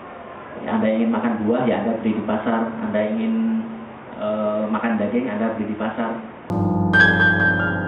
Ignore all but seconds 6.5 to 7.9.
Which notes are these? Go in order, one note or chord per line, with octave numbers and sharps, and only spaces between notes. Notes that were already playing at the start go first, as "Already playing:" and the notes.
Already playing: G#1 G2 F3
G6
G#6
G6
G6
F6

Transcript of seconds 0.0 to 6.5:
ya Anda ingin makan buah, ya Anda beli di pasar. Anda ingin e, makan daging, Anda beli di pasar.